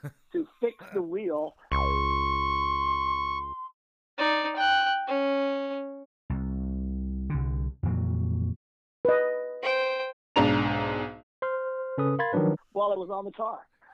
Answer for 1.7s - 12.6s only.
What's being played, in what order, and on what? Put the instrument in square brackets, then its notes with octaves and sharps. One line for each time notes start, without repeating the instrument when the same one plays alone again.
[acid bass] C#2 [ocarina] C6 [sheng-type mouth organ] C#6
[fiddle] D#4 D5
G5 F#6
C#4
[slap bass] C2
C2 D3
F2 A#2 E3 F#3
[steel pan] B4 D#5
[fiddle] C5 G5
[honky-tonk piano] B1 G#2 D4 A#5 F7
[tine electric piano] C5 C6 F6
C#3 C#4 A4 B4 D#6
A#4 F5 B5 C6 G#6 A6
D#3 F3 F#3 D4 B4